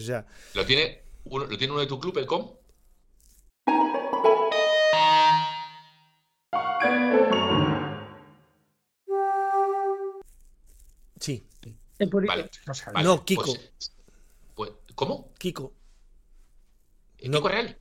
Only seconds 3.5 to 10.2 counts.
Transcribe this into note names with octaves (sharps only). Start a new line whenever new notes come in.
D#4 G#5 A#5
B5
C#5
B5
A4 E5 G#5 B5
D#5
D#3
F5 F#5 C#6
B3 D5 G#6 D7
A3 C4 A4
F#2 C#6 F7
D#2 G#2 D3
G4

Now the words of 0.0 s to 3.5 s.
O sea. ¿Lo tiene uno, ¿lo tiene uno de tu club, el COM?